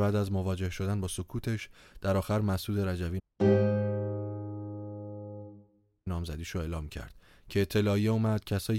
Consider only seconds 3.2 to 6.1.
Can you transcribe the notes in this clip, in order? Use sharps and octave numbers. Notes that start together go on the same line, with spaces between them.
G#2 D#4 G4